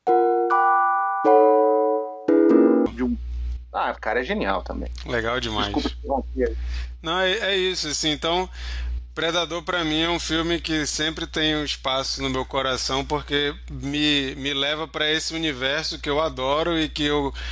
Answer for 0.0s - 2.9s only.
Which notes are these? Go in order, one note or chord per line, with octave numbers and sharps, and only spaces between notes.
F4 A#4 F#5
G5 B5 D6 F#6
D#4 A4 C#5 F#5 B5
D4 E4 G#4 B4
A#3 C#4 D#4 F4 A#4 B4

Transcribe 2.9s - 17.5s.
De, de um... Ah, cara, é genial também. Legal demais. Desculpa interromper. Não, é, é isso, assim, então Predador para mim é um filme que sempre tem um espaço no meu coração porque me, me leva para esse universo que eu adoro e que eu